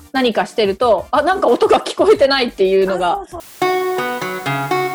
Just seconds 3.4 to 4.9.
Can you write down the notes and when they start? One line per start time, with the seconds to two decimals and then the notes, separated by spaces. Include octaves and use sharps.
3.62 F#4
3.98 B3
4.21 F#3
4.46 C#3
4.71 F#4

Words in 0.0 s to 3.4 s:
何かしてると、あ、なんか音が聞こえてないっていうのが